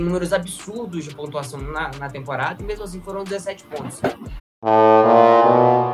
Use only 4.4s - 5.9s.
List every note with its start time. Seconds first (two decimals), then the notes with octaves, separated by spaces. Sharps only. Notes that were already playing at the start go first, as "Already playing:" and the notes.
4.64 A2
5.04 A#2
5.44 B2